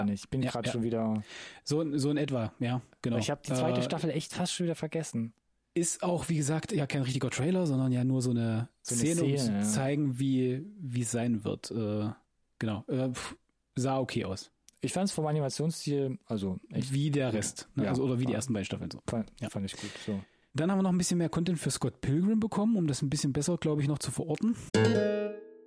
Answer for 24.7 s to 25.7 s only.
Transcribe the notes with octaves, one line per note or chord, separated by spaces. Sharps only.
A2
A#3
G#3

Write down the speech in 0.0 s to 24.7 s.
nicht? Ich bin gerade schon wieder. so, so in etwa, ja, genau. Ich habe die zweite Äh, Staffel echt fast schon wieder vergessen. Ist auch, wie gesagt, ja kein richtiger Trailer, sondern ja nur so eine, So eine Szene, um zu zeigen, wie es sein wird. Äh, genau. Äh, pff, sah okay aus. Ich fand es vom Animationsstil, also echt Wie der Rest. Ne? Also, oder wie die ersten beiden Staffeln so. fand, Ja. fand ich gut. So. Dann haben wir noch ein bisschen mehr Content für Scott Pilgrim bekommen, um das ein bisschen besser, glaube ich, noch zu verorten.